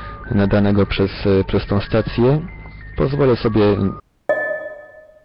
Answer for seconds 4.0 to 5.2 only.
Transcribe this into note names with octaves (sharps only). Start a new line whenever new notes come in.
D#5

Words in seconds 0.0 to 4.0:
nadanego przez, przez tą stację. Pozwolę sobie,